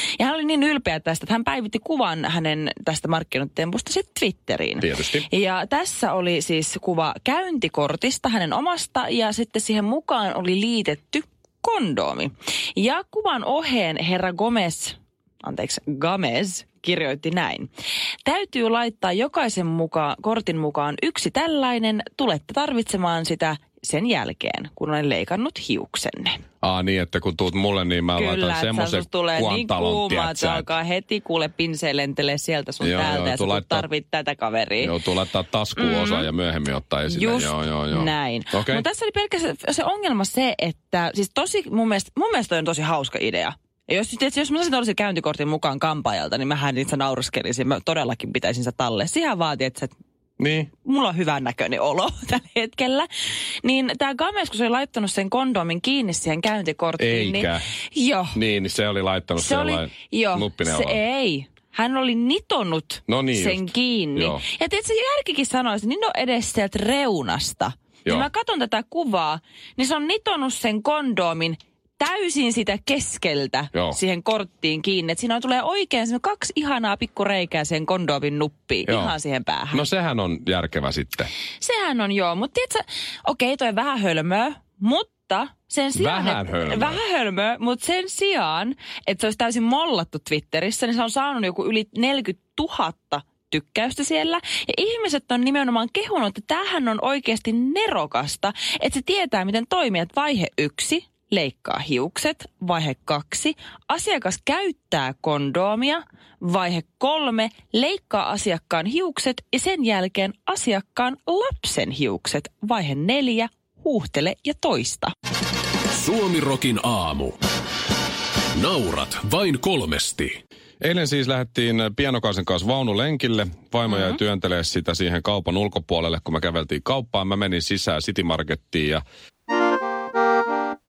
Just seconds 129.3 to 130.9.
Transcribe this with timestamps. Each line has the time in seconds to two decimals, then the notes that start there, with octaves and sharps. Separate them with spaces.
129.49 A#3 D4 F4 A#5
129.60 F5
129.71 C5
129.81 A#3 G4
130.14 A#3 G4 A#4
130.46 A#3 D4 G4